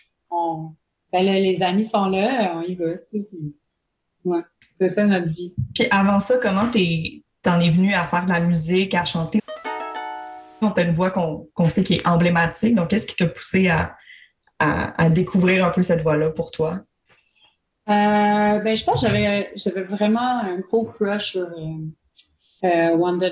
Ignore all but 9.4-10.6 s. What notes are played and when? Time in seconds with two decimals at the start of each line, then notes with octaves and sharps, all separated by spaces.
9.48 D#5
9.56 E5
9.64 D#4 F#4 A4 D#5 F#5
9.80 E5 G#5
9.95 F#5 A5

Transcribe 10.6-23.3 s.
On t'a une voix qu'on sait qui est emblématique. Donc, qu'est-ce qui t'a poussé à, à, découvrir un peu cette voix-là pour toi? Euh, ben, je pense que j'avais, j'avais vraiment un gros crush sur euh, euh, Wanda